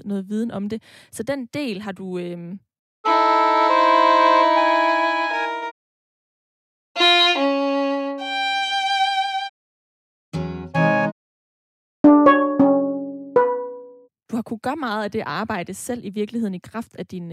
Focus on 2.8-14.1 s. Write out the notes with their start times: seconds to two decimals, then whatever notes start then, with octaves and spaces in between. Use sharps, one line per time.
3.05 D#4 E4 A4
3.70 C5
4.57 G#5
5.32 A#4
6.97 F4
7.38 C#4
8.24 G5
10.33 E2 F#3 C#4
10.74 C3 E3 G#3 C4 D#4 C#5 G#5
12.04 D4
12.26 C#5
12.60 C#4
13.36 B4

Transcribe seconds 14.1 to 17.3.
du har kunne gøre meget af det arbejde selv i virkeligheden i kraft af din,